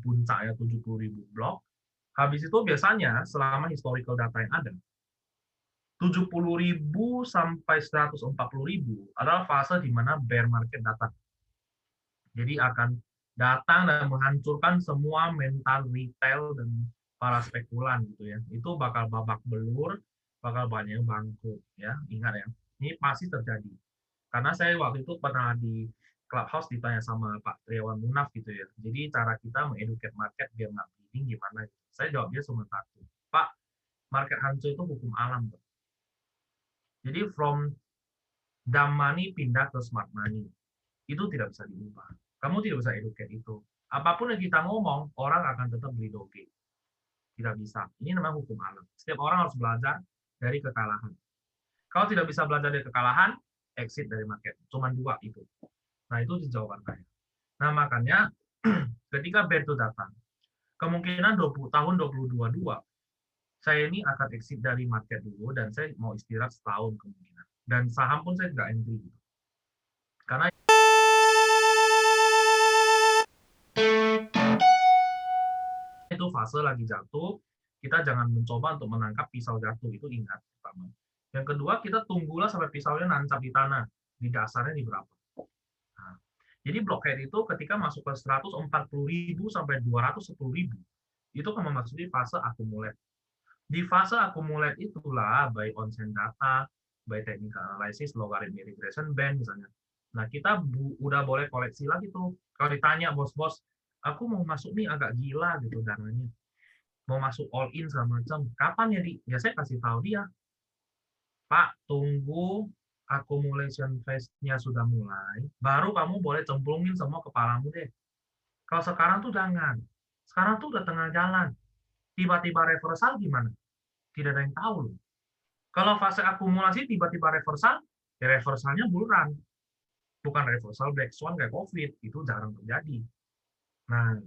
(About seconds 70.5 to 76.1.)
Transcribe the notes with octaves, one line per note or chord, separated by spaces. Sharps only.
A4 A5
A3
F3 A3
F#5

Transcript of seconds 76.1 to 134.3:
itu fase lagi jatuh, kita jangan mencoba untuk menangkap pisau jatuh itu ingat pertama. Yang kedua kita tunggulah sampai pisaunya nancap di tanah di dasarnya di berapa. Nah, jadi blockhead itu ketika masuk ke 140.000 sampai 210.000 itu akan memasuki fase accumulate. Di fase accumulate itulah by onsen data, by technical analysis, logarithm regression band misalnya. Nah, kita udah boleh koleksi lagi tuh. Kalau ditanya bos-bos, aku mau masuk nih agak gila gitu dananya mau masuk all in segala macam kapan ya di? Ya saya kasih tahu dia. Pak tunggu accumulation phase-nya sudah mulai baru kamu boleh cemplungin semua kepalamu deh. Kalau sekarang tuh jangan. Sekarang tuh udah tengah jalan. Tiba-tiba reversal gimana? Tidak ada yang tahu loh. Kalau fase akumulasi tiba-tiba reversal ya reversalnya bulan. Bukan reversal black swan kayak covid itu jarang terjadi. Nah